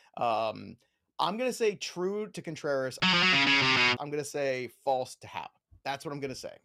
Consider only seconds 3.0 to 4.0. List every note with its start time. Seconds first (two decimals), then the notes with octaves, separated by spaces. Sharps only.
3.03 F#3
3.14 F3
3.23 F#3
3.33 C#3
3.47 C#3
3.62 C3
3.77 B2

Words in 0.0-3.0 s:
Um, I'm going to say true to Contreras.